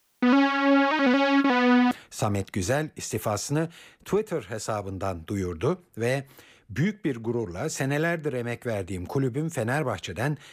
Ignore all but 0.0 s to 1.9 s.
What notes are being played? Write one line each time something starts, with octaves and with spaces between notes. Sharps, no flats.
B3
C#4
D#4
C#4
B3
C#4
C#4
B3